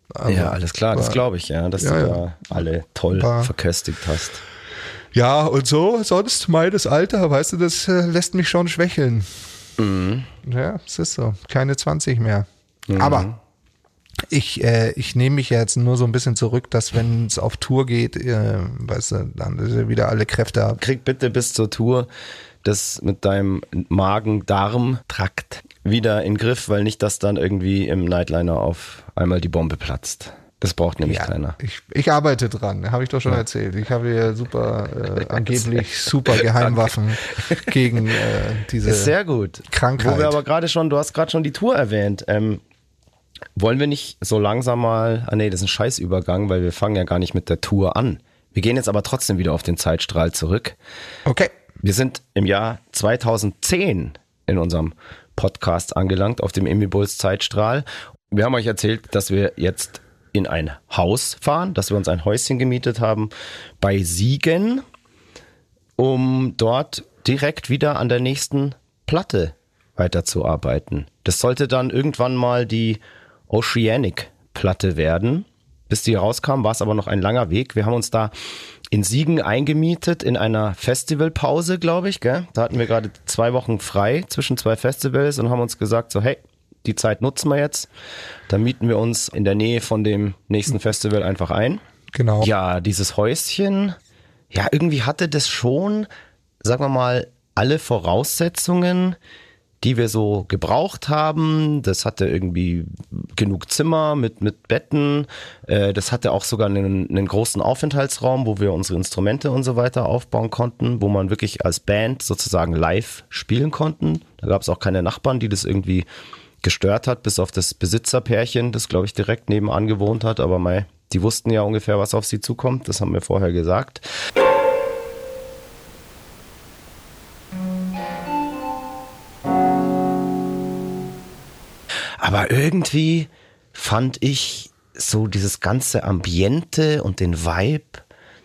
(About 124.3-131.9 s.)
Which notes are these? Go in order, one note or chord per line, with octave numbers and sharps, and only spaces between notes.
A#4 C5 C#5 G#5 A5
F#3
F3 B4 D5 G#5
D4 A5
C4
C#3 F#3 B3